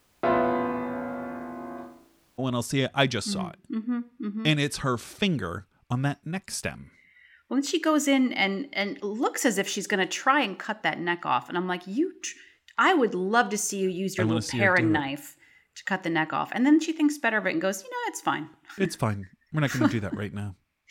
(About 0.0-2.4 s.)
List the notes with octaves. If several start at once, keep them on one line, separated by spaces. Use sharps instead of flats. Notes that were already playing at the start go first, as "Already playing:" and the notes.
D#1 A1 B3 F4 E5 C6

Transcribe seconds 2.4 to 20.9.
it when I'll see it. I just saw it, mm-hmm. and it's her finger on that neck stem. Well, then she goes in and and looks as if she's going to try and cut that neck off, and I'm like, you. Tr- I would love to see you use your little paring knife to cut the neck off, and then she thinks better of it and goes, you know, it's fine. It's fine. We're not going to do that right now.